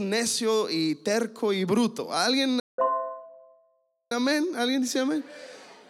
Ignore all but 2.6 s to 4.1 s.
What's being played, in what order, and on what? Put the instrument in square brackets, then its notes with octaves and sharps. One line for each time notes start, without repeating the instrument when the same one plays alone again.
[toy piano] C5 E5 C6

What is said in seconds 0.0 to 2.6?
necio y terco y bruto. ¿Alguien,